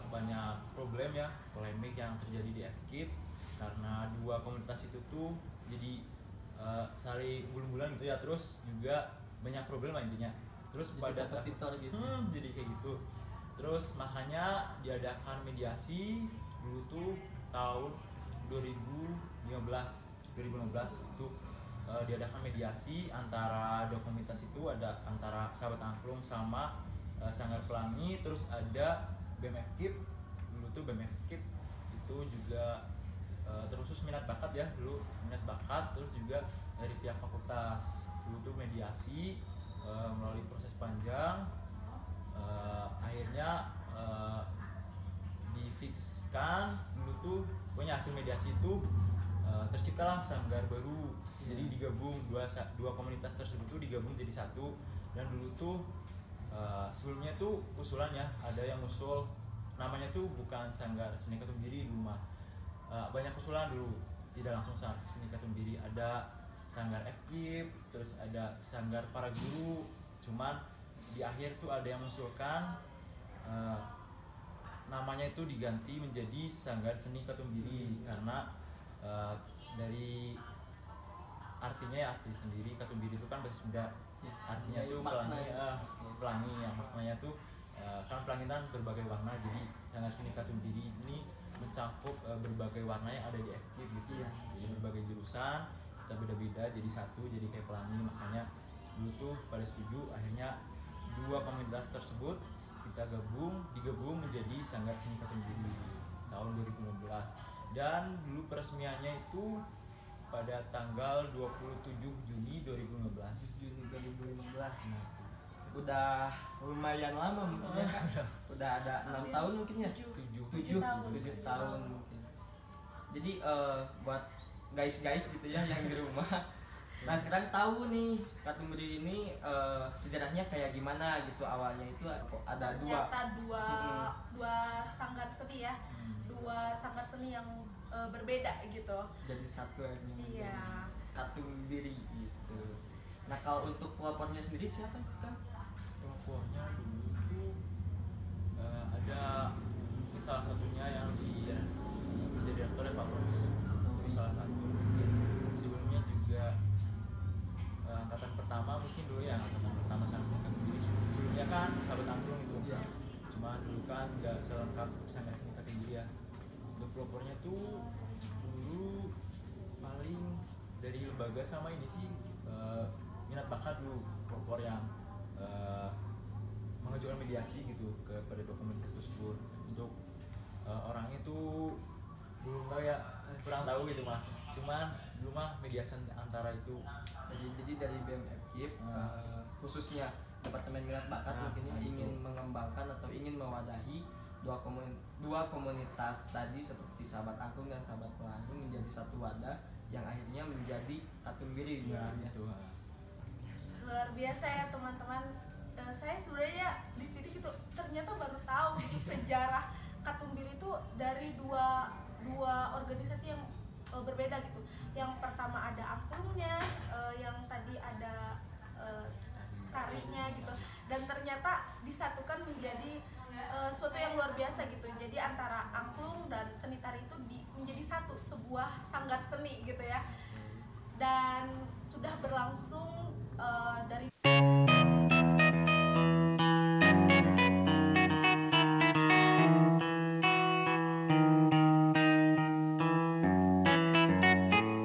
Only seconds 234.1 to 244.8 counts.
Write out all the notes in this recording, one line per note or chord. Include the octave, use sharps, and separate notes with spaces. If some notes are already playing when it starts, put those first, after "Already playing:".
C#3 C#5
E2 D#5
E2 E5
D#5
E2
D#5
E3
E3
F#2 D#5
C#5
F#2
B4
D#3
F#4
D#3
F#4
D#3 E4
E4
D#3
F#4
E3
E3
E3 F#4
E3
D#3
D#3
D#3 D#4
D#3
E3
F#2
E3 C#4
E4
F#2
F#4
A2 G#4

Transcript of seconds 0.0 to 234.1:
banyak problem ya polemik yang terjadi di FKIP karena dua komunitas itu tuh jadi eh, saling bulan-bulan gitu ya terus juga banyak problem lah intinya terus Jadi pada gitu. Hmm, jadi kayak gitu. Terus makanya diadakan mediasi dulu tuh tahun 2015 2015 itu eh, diadakan mediasi antara dua itu ada antara sahabat angklung sama eh, sanggar pelangi terus ada BMF KIP. Dulu tuh BMF KIP itu juga eh, terkhusus minat bakat ya dulu minat bakat terus juga dari pihak fakultas. Dulu tuh mediasi eh, melalui proses panjang eh, akhirnya eh, difikskan. Dulu tuh pokoknya hasil mediasi itu eh, terciptalah sanggar baru. Jadi digabung dua dua komunitas tersebut tuh digabung jadi satu. Dan dulu tuh eh, sebelumnya tuh usulan ya ada yang usul namanya tuh bukan sanggar seni katumbiri dulu mah Eh, banyak usulan dulu tidak langsung seni katumbiri. Ada sanggar FKIP terus ada sanggar para guru. Cuman di akhir tuh ada yang mengusulkan eh, namanya itu diganti menjadi Sanggar Seni Katumbiri. Karena eh, dari artinya ya arti sendiri Katumbiri itu kan bahasa Sunda artinya Iya, tuh makna pelangi ya. eh, pelangi ya maknanya tuh eh, kan pelangi kan berbagai warna jadi Sanggar Seni Katumbiri ini mencakup eh, berbagai warna yang ada di FKIP gitu Iya. jadi berbagai jurusan kita beda-beda jadi satu jadi kayak pelangi makanya dulu tuh pada setuju akhirnya dua komunitas tersebut kita gabung digabung menjadi Sanggar Seni Katumbiri tahun 2015 dan dulu peresmiannya itu pada tanggal 27 Juni 2015 Juni 2015 Nah, udah lumayan lama mungkin ya kak udah ada enam tahun mungkin ya tujuh. tujuh. Tujuh tahun. mungkin. Jadi eh, buat guys guys gitu ya yang di rumah. Nah sekarang tahu nih Katumberi ini eh, sejarahnya kayak gimana gitu. Awalnya itu ada dua. Ternyata dua Mm-mm. dua sanggar seni ya. Hmm. Dua sanggar seni yang eh, berbeda gitu. Jadi satu akhirnya menjadi Iya. Katumbiri gitu. Nah kalau untuk pelopornya sendiri siapa kan Pokoknya dulu itu eh, ada mungkin salah satunya yang di menjadi direktur ya Pak Promi itu salah satu. Mungkin sebelumnya juga eh, angkatan pertama mungkin dulu ya angkatan pertama sangat sendiri sebelumnya kan sahabat angklung itu Iya. cuma dulu kan nggak selengkap sangat singkat tinggi ya pelopornya tuh dulu paling dari lembaga sama ini sih eh, minat bakat dulu pelopor yang eh, mengajukan mediasi gitu kepada dokumen tersebut untuk eh, orang itu belum tahu ya kurang tahu gitu mah cuman dulu mah mediasi antara itu jadi, jadi dari BMFKIP Hmm. eh, khususnya Departemen Minat Bakat Nah, mungkin nah, ingin itu. mengembangkan atau ingin mewadahi dua komun dua komunitas tadi seperti sahabat angklung dan sahabat pelangi menjadi satu wadah yang akhirnya menjadi Katumbiri ya mungkin ya. itu luar biasa ya teman-teman. Eh, saya sebenarnya di sini gitu ternyata baru tahu gitu sejarah Katumbiri itu dari dua dua organisasi yang eh, berbeda gitu. Yang pertama ada angklungnya eh, yang tadi ada eh, tarinya gitu. Dan ternyata disatukan menjadi eh, suatu yang luar biasa gitu. Jadi antara angklung dan seni tari itu di- menjadi satu sebuah sanggar seni gitu ya. Dan sudah berlangsung eh, dari